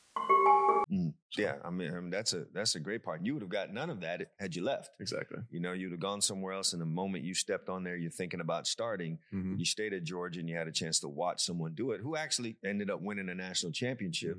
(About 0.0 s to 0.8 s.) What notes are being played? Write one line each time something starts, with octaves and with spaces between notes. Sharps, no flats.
C6
G4
G#5
G#4